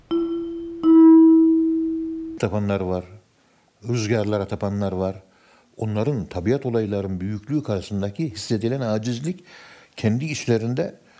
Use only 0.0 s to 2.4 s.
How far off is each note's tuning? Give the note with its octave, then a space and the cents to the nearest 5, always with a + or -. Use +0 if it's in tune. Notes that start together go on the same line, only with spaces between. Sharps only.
E4 +30
E4 -30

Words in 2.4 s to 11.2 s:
tapanlar var, rüzgarlara tapanlar var. Onların tabiat olayların büyüklüğü karşısındaki hissedilen acizlik kendi içlerinde